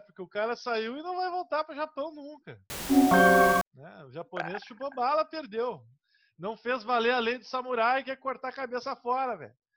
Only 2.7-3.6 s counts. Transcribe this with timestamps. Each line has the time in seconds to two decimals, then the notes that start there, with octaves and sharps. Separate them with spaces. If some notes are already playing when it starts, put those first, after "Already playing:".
2.89 C4 C#4 F#4 D#5 F#5
3.11 F#3 G4 C5 D5 F5 C#6 G6